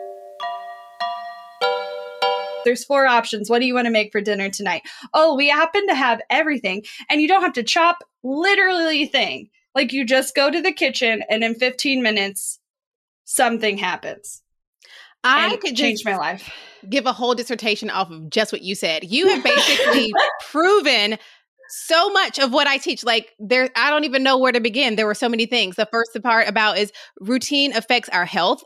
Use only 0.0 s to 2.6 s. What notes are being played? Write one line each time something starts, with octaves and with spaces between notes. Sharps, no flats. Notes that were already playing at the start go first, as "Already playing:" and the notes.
Already playing: G4 D5 F5
F5 B5 D6
F5 B5 D6
B4 D5 G5 B5 F6
B4 D5 G5 B5 F6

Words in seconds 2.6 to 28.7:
There's four options. What do you want to make for dinner tonight? Oh, we happen to have everything. And you don't have to chop literally thing. Like you just go to the kitchen and in 15 minutes something happens. I could change my life. Give a whole dissertation off of just what you said. You have basically proven so much of what I teach, like there, I don't even know where to begin. There were so many things. The first part about is routine affects our health.